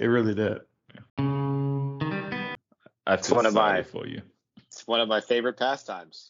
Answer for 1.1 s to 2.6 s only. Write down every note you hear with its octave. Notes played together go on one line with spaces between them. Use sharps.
C#3
D#3
G3
B3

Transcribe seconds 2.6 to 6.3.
I It's feel one of sorry my- for you. It's one of my favorite pastimes.